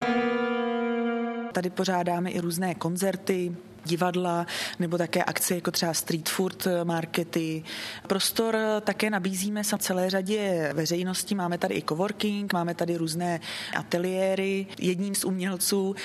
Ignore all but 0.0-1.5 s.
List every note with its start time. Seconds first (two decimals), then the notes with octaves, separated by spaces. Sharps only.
0.02 A#3 B3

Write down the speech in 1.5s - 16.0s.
tady pořádáme i různé koncerty, divadla nebo také akce jako třeba street food markety. Prostor také nabízíme se celé řadě veřejností. Máme tady i coworking, máme tady různé ateliéry. Jedním z umělců,